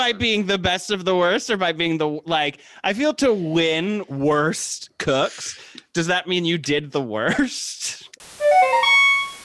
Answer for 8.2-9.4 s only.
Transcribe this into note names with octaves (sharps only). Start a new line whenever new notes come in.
D5
F#5
C5
A#5
C#6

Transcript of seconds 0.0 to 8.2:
by being the best of the worst or by being the like I feel to win worst cooks, does that mean you did the worst?